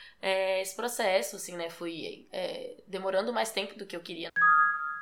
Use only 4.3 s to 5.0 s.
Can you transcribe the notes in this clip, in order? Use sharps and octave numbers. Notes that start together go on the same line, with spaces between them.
G#6
D#6
F6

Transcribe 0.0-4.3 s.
é, esse processo, assim, né? Fui é, demorando mais tempo do que eu queria